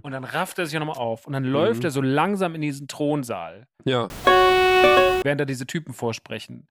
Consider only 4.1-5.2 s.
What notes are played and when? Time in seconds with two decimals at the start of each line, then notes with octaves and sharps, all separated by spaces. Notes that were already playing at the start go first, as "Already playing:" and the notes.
4.27 F#4 C#5
4.84 D5
4.97 C#5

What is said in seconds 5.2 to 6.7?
während er diese Typen vorsprechen.